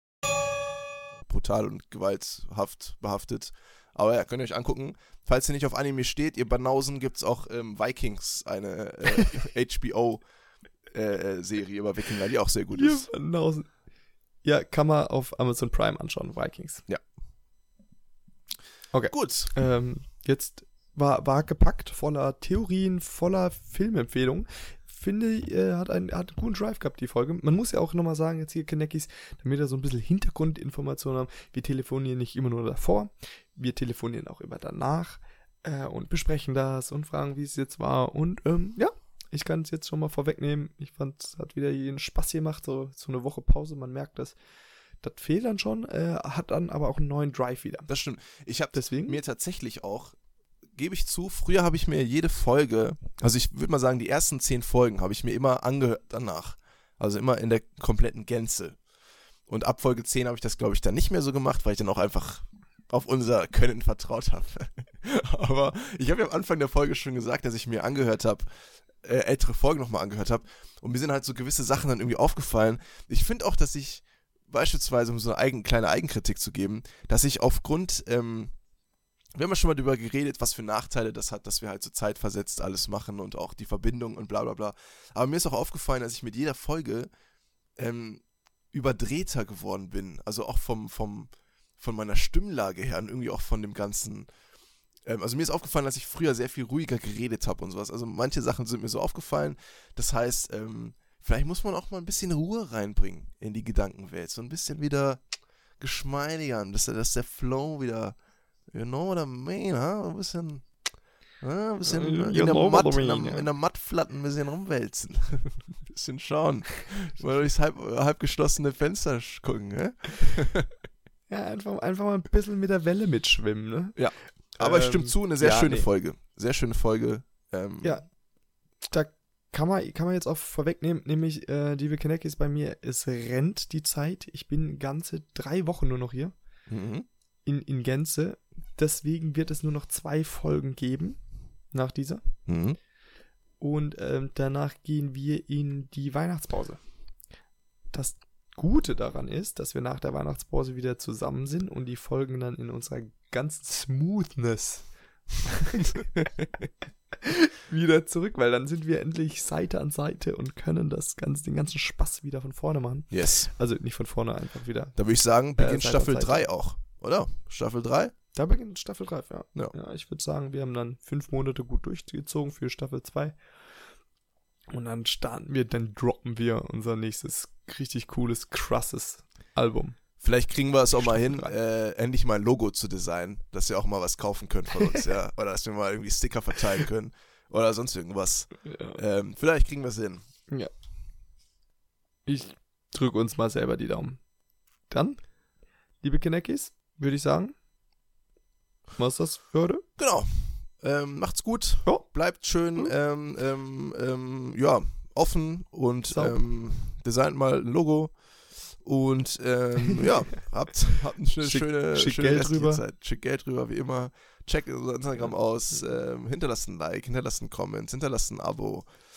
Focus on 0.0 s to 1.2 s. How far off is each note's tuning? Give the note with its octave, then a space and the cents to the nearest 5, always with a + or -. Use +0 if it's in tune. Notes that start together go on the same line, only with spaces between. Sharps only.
C#5 +45 G#5 +0 D6 +0